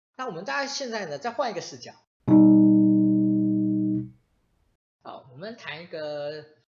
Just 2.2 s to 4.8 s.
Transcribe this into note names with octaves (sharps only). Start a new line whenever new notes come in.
B2 G3 D#4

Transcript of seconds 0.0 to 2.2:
那我们大概现在呢，再换一个视角。